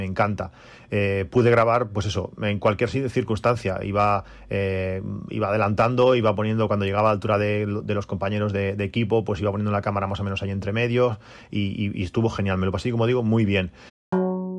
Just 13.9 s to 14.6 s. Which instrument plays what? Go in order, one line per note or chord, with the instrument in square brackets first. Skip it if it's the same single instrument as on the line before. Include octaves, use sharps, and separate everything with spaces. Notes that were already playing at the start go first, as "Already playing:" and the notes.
[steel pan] F#3